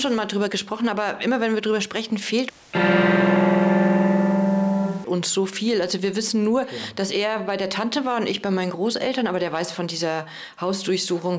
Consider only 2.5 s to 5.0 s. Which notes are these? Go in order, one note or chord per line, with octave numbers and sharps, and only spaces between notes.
F3 G3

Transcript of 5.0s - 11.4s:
uns so viel. Also wir wissen nur, ja. dass er bei der Tante war und ich bei meinen Großeltern, aber der weiß von dieser Hausdurchsuchung,